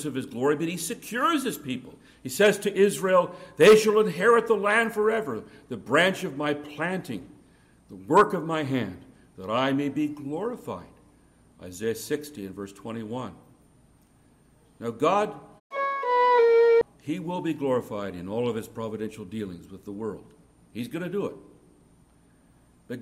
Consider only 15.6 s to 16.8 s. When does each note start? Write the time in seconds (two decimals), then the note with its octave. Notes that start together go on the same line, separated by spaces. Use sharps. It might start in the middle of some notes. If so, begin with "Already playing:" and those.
15.73 C#5
16.05 B4
16.38 A#4